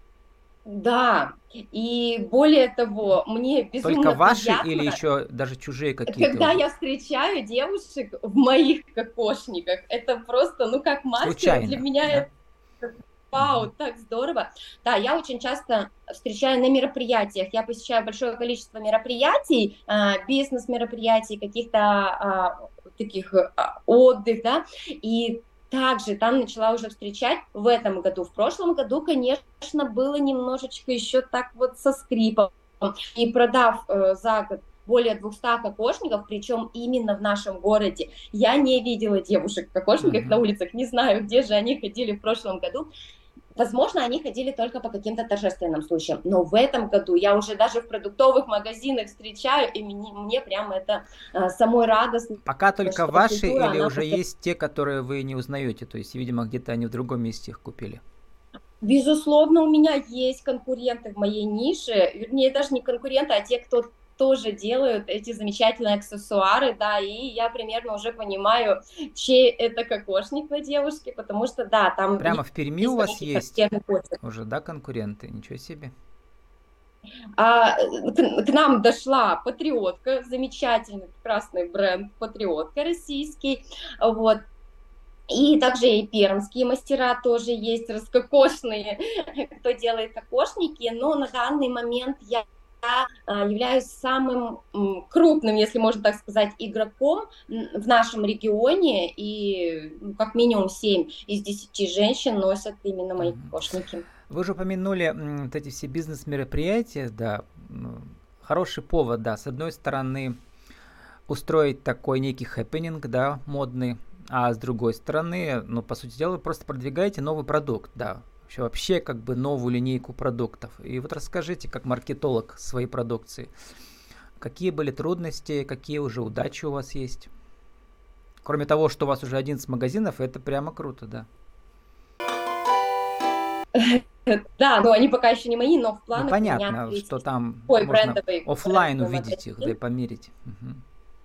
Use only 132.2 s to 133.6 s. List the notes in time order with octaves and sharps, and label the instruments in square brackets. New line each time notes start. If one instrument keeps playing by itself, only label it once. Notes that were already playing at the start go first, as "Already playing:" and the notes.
Already playing: [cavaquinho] F4 B4 D5
D6
C6
G4 B4 D5 B5
E4 G4 D5